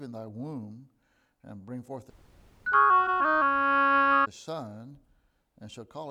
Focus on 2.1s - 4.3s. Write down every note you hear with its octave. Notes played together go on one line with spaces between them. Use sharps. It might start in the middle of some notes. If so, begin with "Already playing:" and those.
F#6
G#4 C#6 F6
F#4
F#4
C#4
D#4
C#4
D#6